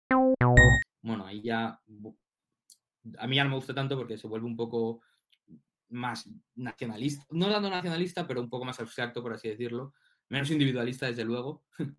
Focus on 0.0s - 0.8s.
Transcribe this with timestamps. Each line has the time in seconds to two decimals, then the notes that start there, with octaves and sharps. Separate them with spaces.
0.11 C4
0.41 B2
0.57 B1 A2 C3 A#6